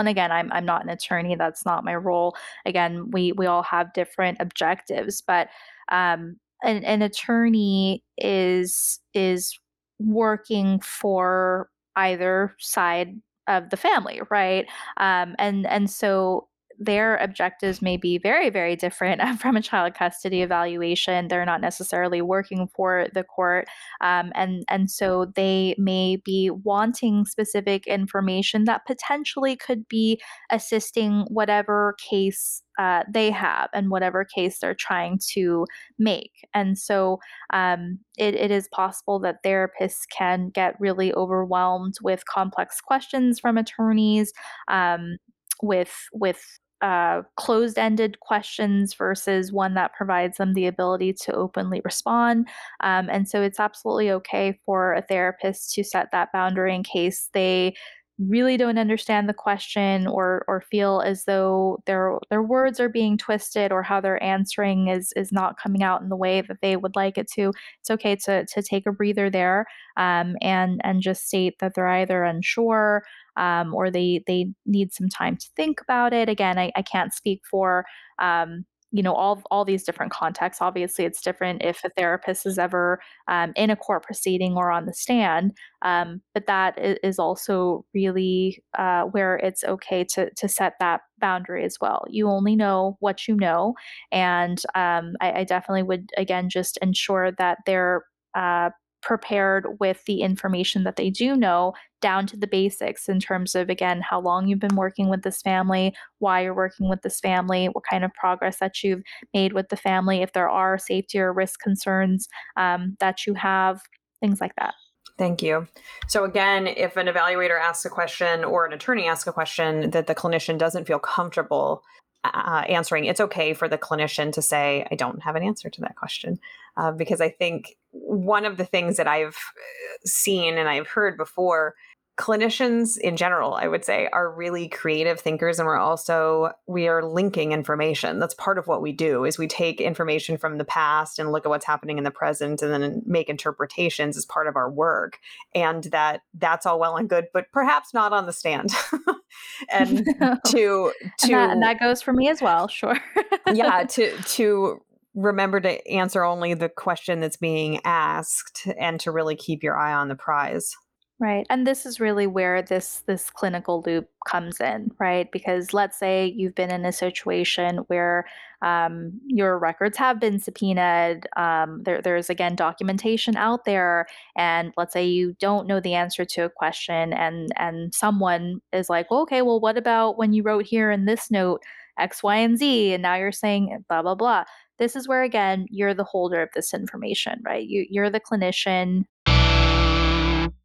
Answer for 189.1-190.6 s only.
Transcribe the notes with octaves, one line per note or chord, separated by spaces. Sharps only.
B1 E3 D4